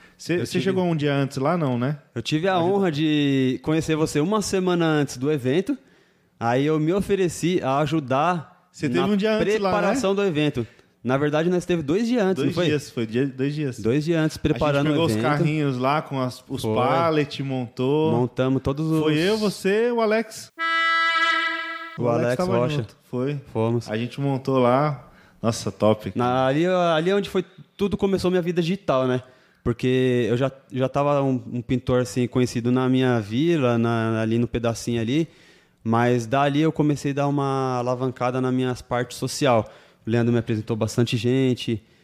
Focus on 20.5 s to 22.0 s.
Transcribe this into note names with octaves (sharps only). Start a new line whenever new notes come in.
E4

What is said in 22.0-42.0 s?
O, o Alex, Alex Rocha. Junto. Foi. Fomos. A gente montou lá. Nossa, top. Na, ali, ali é onde foi, tudo começou minha vida digital, né? Porque eu já, já tava um, um pintor assim, conhecido na minha vila, na, ali no pedacinho ali. Mas dali eu comecei a dar uma alavancada na minha parte social. O Leandro me apresentou bastante gente,